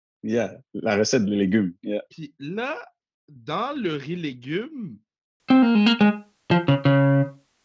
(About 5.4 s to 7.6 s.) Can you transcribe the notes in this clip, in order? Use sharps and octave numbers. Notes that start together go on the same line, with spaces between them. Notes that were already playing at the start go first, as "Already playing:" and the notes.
C4
A#3
G#3
A#3
G#3
F3
C#3
C#3